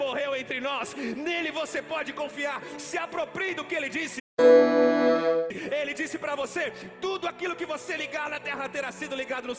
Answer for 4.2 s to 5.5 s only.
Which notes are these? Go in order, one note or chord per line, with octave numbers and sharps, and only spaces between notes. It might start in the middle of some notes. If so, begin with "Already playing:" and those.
E3 B3 D4 B4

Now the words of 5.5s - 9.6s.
Ele disse para você: tudo aquilo que você ligar na terra terá sido ligado nos